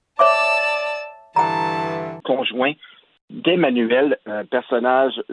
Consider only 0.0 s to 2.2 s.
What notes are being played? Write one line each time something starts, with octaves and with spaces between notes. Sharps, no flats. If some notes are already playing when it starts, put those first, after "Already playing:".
C#5 D5 E5 A5 D6 E6
G2 D3 E3 G5 A5 A#5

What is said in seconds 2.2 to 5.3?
conjoint d'Emmanuel, un personnage